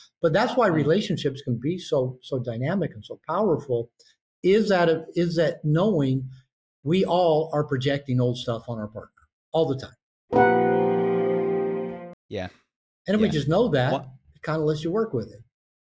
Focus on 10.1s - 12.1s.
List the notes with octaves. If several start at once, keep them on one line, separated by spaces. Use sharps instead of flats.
A#2 D#3 F3 C4 G4 B4 F#5 A#5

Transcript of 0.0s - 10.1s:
But that's why relationships can be so so dynamic and so powerful. Is that a, is that knowing we all are projecting old stuff on our partner all the time.